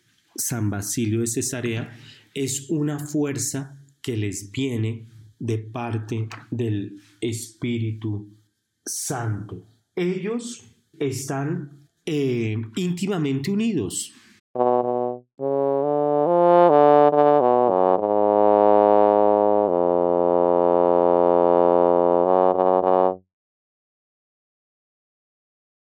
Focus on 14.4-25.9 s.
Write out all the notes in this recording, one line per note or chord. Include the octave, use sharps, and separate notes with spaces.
B2
B2
C#3
D3
F3
D3
D3
B2
F#2
G#2
F2
F#2
F#2
F#2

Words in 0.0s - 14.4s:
San Basilio de Cesarea, es una fuerza que les viene de parte del Espíritu Santo. Ellos están eh, íntimamente unidos